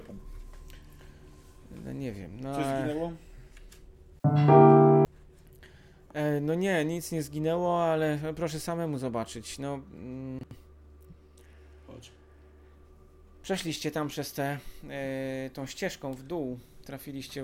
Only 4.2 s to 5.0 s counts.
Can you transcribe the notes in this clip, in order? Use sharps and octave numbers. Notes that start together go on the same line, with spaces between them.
D3
A#3 E4 G4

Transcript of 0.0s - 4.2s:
pan. No nie wiem, no, Coś zginęło?